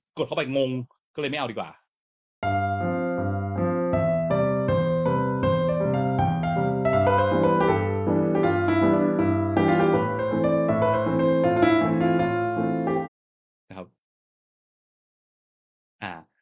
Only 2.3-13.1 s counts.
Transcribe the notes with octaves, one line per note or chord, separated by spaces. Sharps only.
G2 F5
F3 C4
G2
F3 C4
E2 E5
C3 G3 D5
E2 C5
C3 G3 B4
E2 C5
D5
C3 G3
F5
E2 G5
F5
C3 G3
E5
G2 F5
B4
C5
E3 G3 B3 D4
B4
G4
G2 A4
E3 G3 B3 D4
G4
G2 F4
E4
E3 G3 B3 D4
D4
G2 E4
E3 G3 B3 D4 G4
F4
G4
A2 B4
C5
E3 A3 C4
D5
A2 E5
B4
C5
E3 A3 C4
C5
A2 F4
F4
E4
E3 A3 C4
F4
A2 F4
E3 A3 C4
G4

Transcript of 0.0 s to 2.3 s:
กดเข้าไปงงก็เลยไม่เอาดีกว่า